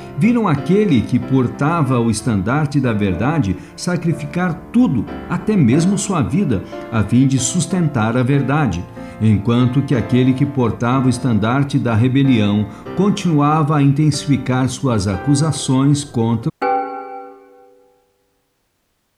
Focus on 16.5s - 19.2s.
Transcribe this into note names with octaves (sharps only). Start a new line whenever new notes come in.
C#4 G4 G#4 B4 G5 G#5